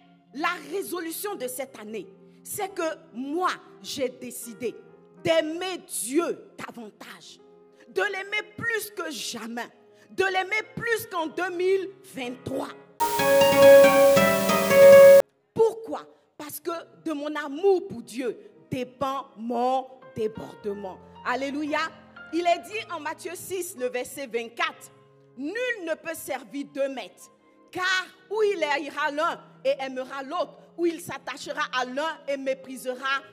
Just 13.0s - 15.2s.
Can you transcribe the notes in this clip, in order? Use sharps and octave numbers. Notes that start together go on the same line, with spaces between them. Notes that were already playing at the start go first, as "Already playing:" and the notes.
Already playing: D#4 G#4 A#4
C#4 G#5
A#5
C#4
G#5
C#4 G5
G3 E5
A#3 D#5
C#5
A#3
C#5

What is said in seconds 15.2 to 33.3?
Pourquoi? Parce que de mon amour pour Dieu dépend mon débordement. Alléluia. Il est dit en Matthieu 6, le verset 24, Nul ne peut servir deux maîtres, car où il haïra l'un et aimera l'autre, ou il s'attachera à l'un et méprisera